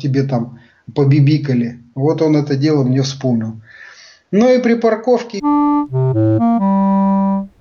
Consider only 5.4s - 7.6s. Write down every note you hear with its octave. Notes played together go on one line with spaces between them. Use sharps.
D4
C3
A2
A#3
G3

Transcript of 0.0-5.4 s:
тебе там побибикали, вот он это дело мне вспомнил. Ну и при парковке